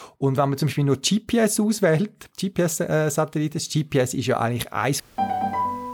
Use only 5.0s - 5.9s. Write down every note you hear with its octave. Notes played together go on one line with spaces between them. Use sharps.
G2 G5
F#5
G2 G5
B5
B3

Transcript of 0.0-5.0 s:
Und wenn man zum Beispiel nur GPS auswählt, GPS-Satellit, das GPS ist ja eigentlich eins